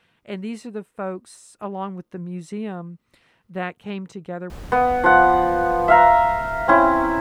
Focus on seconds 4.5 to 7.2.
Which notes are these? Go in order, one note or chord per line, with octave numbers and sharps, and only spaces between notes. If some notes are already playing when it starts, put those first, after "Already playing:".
B3
F3 F#5
E5 F5 A#5
C4 C#4 E4 C#6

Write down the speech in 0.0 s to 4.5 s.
And these are the folks, along with the museum, that came together.